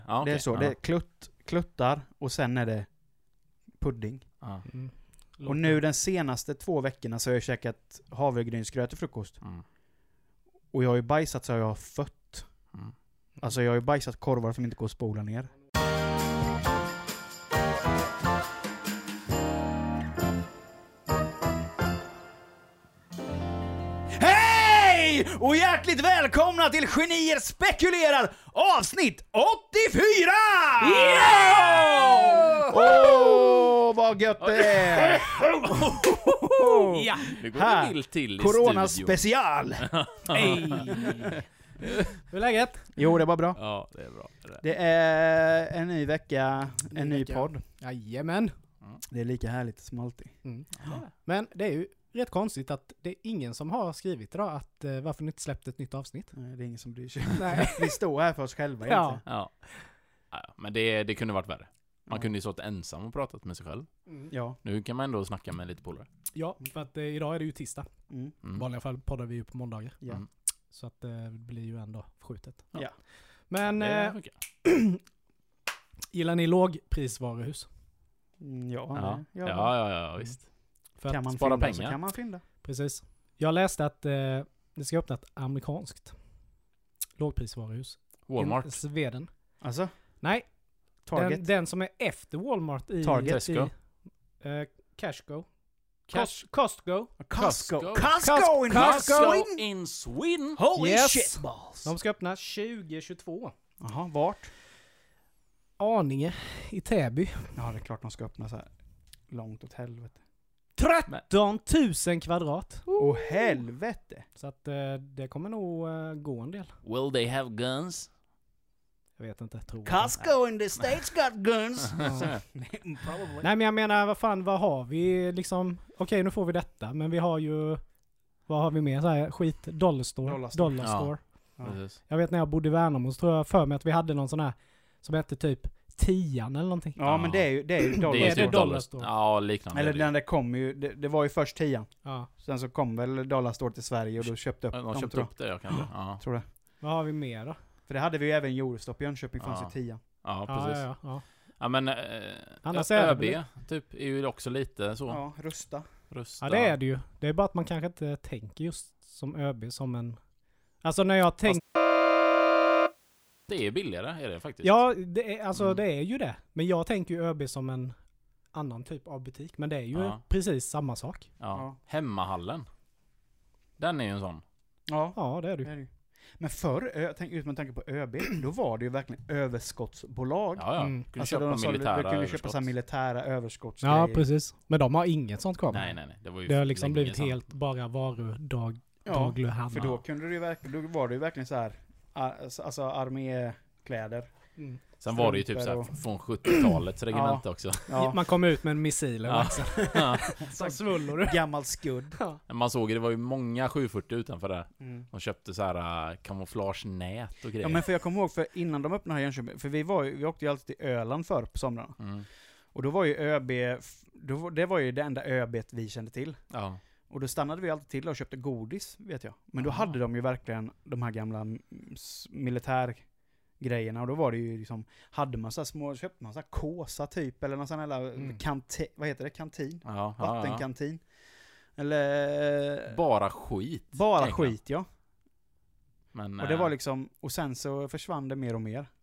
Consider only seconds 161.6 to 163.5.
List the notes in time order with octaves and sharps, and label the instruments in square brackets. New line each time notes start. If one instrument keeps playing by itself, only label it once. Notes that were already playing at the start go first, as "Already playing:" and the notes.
[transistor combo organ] E4 C5 D5 D#5 F5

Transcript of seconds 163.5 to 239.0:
det är billigare, är det faktiskt. Ja, det är, alltså Mm. det är ju det. Men jag tänker ju ÖB som en annan typ av butik. Men det är ju Ja. precis samma sak. Ja. Ja. Hemmahallen. Den är ju en sån. Ja, Ja, det är det det är ju. Men förr, ut med tanke på ÖB, då var det ju verkligen överskottsbolag. Ja, ja. Mm. Kunde Alltså köpa de militära Du kunde överskott. köpa så här militära överskottsgrejer. Ja, precis. Men de har inget sånt kvar. Nej, nej, nej. Det var ju Det har liksom blivit sedan. helt bara varudag, Ja, för då kunde det ju verkligen, då var det ju verkligen så här, ar- alltså armékläder. Mm. Sen var det ju typ såhär från 70-talets regemente också. Ja, Man kom ut med en missil Ja. Ja. Som svullor du. gammalt skudd. Ja. Man såg ju, det var ju många 740 utanför där. Mm. De köpte så här äh, kamouflagenät och grejer. Ja men för jag kommer ihåg, för innan de öppnade här i Jönköping, för vi var ju, vi åkte ju alltid till Öland förr på somrarna. Mm. Och då var ju ÖB, då, det var ju det enda ÖB vi kände till. Ja. Och då stannade vi alltid till och köpte godis, vet jag. Men då Aha. hade de ju verkligen de här gamla mm, militärgrejerna och då var det ju liksom, hade man så här små, köpte man så här kåsa typ, eller någon sån här Mm. kantin, vad heter det, kantin? Ja, ja, ja. Vattenkantin. Eller... Bara skit. Bara skit ja. Men, Och det var eh, liksom, och sen så försvann det mer och mer.